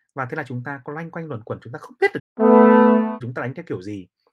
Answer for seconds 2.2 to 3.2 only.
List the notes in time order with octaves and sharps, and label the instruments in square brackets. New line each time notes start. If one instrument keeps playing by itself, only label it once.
[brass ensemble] A3 [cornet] B3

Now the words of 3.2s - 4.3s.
chúng ta đánh theo kiểu gì